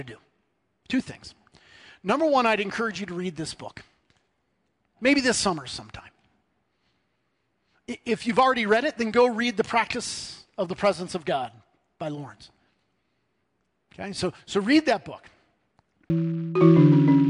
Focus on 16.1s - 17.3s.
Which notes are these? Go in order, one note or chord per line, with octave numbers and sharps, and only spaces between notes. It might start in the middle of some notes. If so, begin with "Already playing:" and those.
Already playing: E3 E4
F#4
E3 E4
D3 D4
C#4
C#4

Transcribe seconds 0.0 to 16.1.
do two things. Number one, I'd encourage you to read this book. Maybe this summer sometime. If you've already read it, then go read The Practice of the Presence of God by Lawrence. Okay, so, so read that book.